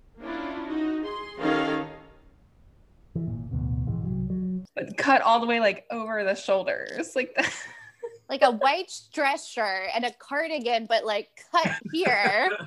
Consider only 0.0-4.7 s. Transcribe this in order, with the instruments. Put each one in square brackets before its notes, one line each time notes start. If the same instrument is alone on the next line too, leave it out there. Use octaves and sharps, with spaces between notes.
[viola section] A#3 C#4 D4 E4 F4
D#4 F#4
G#4 C6
D#3 C#4 G4 A4 C#5 F5
[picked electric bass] E3
G#1 A#2
A1 D2 B2
A#1 G#2 E3 G#3
C2 F#3
F#3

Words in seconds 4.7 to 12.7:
but cut all the way like over the shoulders. Like that. Like a white dress shirt and a cardigan, but like cut here.